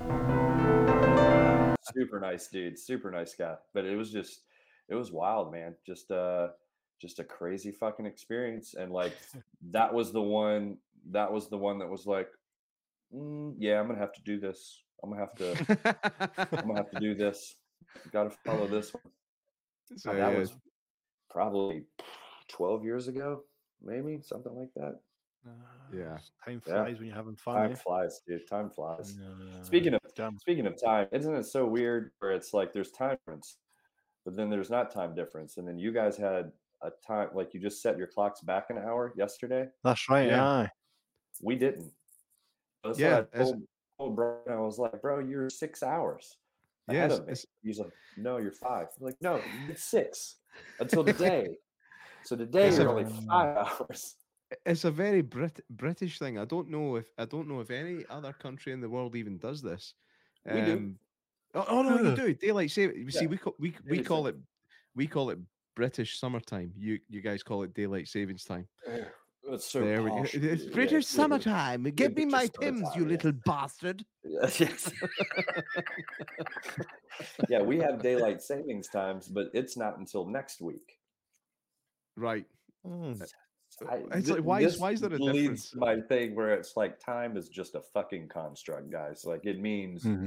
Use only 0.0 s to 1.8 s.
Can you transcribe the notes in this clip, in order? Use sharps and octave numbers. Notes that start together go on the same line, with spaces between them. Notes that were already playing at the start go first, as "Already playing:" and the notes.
Already playing: E3 B3 F5
C2
C3 B4
E3
A4
B3
C2 C5
C3 C5
D5
E3 F5
B3